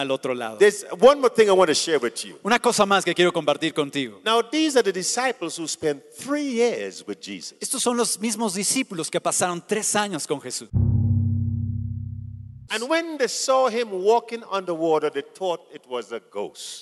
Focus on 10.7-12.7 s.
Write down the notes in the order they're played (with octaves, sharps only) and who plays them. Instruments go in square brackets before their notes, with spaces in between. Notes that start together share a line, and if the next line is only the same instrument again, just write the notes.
[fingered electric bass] C2 G2 A#2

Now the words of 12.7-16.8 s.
And when they saw him walking on the water, they thought it was a ghost.